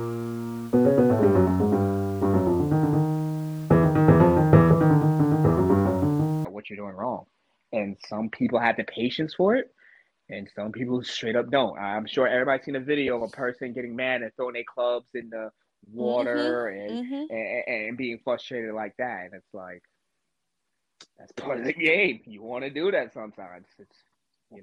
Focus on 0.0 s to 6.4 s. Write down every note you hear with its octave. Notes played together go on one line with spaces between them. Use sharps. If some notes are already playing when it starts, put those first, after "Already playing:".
Already playing: A#2 A#3
B2 B3
C#3 C#4
B2 B3
A2 A3
G#3
G2 G3
F#2 F#3
F#2 F#3
G#2 G#3
G2 G3
G2 G3
F#2 F#3
F2 F3
D3
D#3
D3
D#3
E2 E3
D#3
D#3
E2 E3
F2 F3
D#3
E2 E3
E3
D#3
D3
D#3
D3
D#3
E2 E3
F#2 F#3
G2 G3
F#2 F#3
D3
D#3